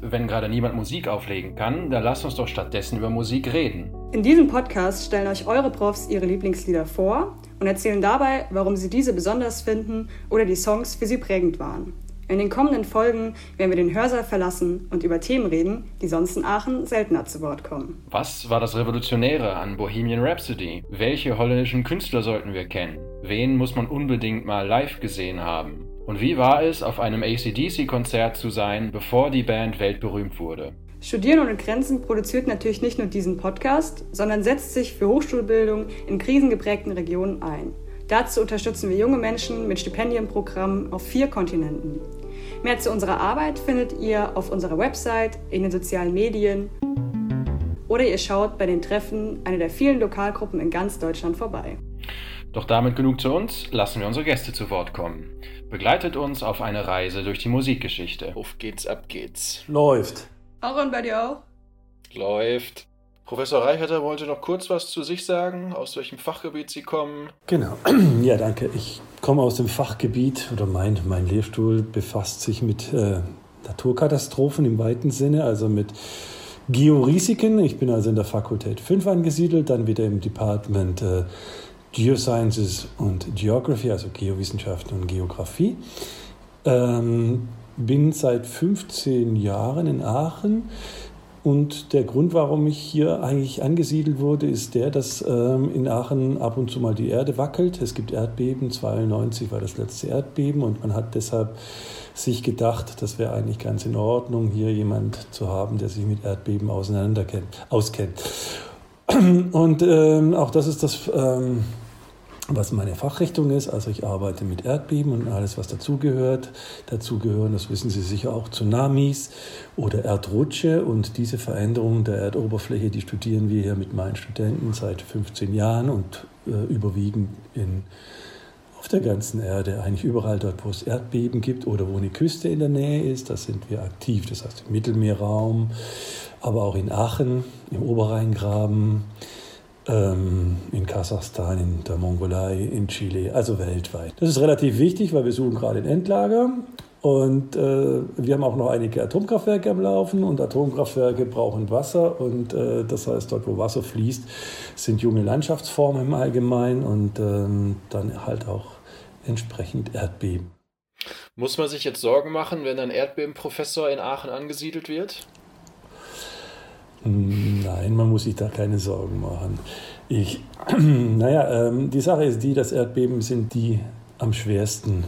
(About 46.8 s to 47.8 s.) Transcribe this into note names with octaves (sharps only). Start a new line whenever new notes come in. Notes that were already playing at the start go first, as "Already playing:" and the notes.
C#4
B2
A3
C3
C#2
E2